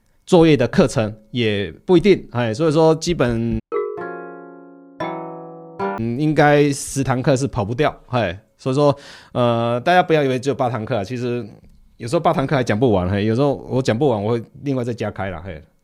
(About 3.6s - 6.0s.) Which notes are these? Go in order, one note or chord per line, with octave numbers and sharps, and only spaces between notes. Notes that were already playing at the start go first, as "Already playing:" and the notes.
F#4 G#4 A#4
F3 C#4
E3 F#3 D#5 G5
G3 A#3 D4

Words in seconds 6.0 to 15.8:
应该十堂课是跑不掉，哎，所以说呃，大家不要以为只有八堂课，其实有时候八堂课还讲不完，嘿，有时候我讲不完，我会另外再加开了，嘿，